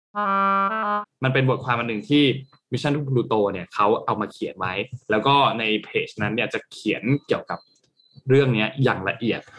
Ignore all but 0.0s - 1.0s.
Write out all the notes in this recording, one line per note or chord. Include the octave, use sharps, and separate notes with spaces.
G#3
G3
A3
G#3